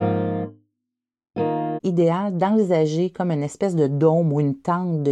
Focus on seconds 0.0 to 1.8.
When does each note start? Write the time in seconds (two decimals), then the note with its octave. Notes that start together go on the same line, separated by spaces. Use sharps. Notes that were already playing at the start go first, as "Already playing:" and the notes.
Already playing: G#2 F3 A#3 F4
1.36 D#3 A#3 F4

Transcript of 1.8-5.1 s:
idéal d'envisager comme une espèce de dôme ou une tente de